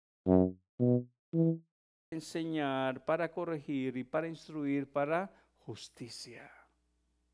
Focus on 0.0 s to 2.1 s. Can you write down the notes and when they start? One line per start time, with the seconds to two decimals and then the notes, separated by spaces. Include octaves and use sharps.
0.27 F#2
0.80 B2
1.34 E3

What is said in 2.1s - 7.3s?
enseñar, para corregir y para instruir, para justicia.